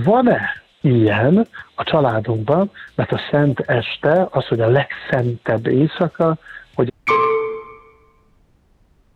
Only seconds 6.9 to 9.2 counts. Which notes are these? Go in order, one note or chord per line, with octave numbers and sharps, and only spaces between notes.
A4 C6 D6 C#7 D7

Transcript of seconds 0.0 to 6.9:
van-e ilyen a családunkban, mert a Szent Este az, hogy a legszentebb éjszaka, hogy